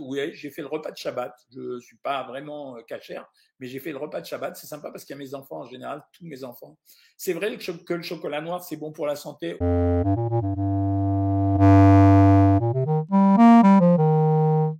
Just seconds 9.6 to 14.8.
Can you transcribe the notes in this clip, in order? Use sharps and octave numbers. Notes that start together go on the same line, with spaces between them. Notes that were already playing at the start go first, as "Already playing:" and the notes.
Already playing: F2
G2
A#2
A#2
G2
G2
G2
A#2
C3
D#3
G3
A#3
G3
F3
D#3